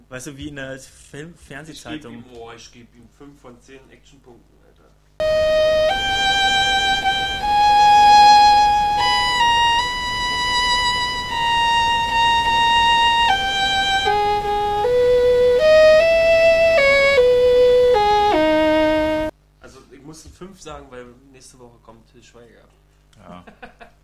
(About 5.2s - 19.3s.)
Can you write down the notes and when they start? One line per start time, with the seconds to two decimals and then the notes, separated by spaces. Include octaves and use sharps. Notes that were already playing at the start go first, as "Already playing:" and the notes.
Already playing: D#5
5.89 G5
7.05 G5
7.45 G#5
9.00 B5
9.39 A#5
9.79 B5
11.33 A#5
12.12 A#5
12.50 A#5
13.29 G5
14.06 G#4
14.44 G#4
14.84 B4
15.61 D#5
16.00 E5
16.78 C#5
17.17 B4
17.94 G#4
18.34 D#4